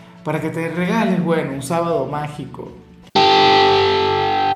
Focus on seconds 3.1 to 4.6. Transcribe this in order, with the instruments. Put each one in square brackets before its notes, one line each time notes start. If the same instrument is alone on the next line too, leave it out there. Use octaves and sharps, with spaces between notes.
[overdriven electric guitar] G4 A4